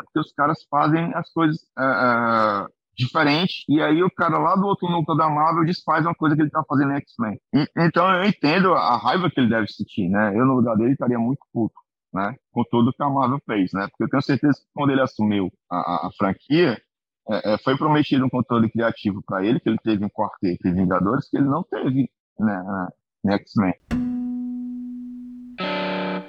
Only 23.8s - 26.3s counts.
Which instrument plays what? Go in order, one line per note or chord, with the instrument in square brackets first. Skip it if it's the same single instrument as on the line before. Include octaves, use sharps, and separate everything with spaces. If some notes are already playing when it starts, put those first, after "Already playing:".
[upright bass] B3
[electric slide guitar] F#3 D4